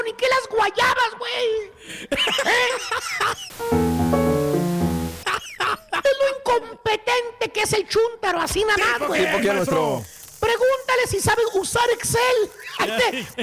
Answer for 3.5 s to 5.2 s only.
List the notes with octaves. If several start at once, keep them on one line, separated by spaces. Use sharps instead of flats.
A#4
E2 A4
E2
A4 C#5
D3
F3
E2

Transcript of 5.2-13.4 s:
Es lo incompetente que es el chúntaro, así nada más, güey. Pregúntale si sabe usar Excel.